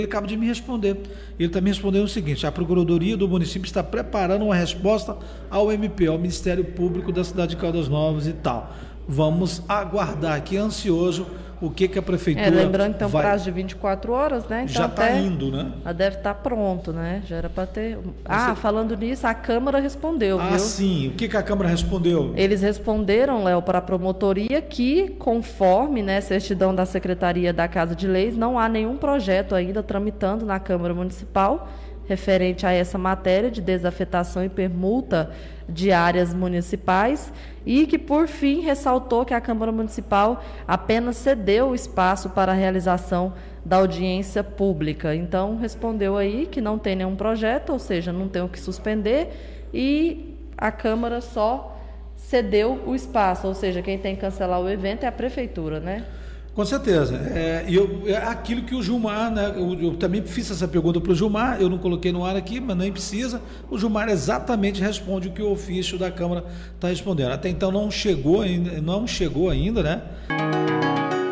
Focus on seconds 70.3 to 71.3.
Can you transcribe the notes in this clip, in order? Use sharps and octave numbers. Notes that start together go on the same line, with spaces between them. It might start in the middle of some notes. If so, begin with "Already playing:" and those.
Already playing: D#3 C#4
G#3
F#4
B2
C#4
G#3
F#4